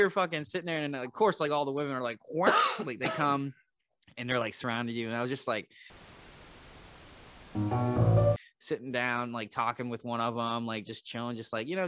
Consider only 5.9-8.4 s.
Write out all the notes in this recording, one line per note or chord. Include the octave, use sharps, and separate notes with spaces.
G#2
B2
A1
D5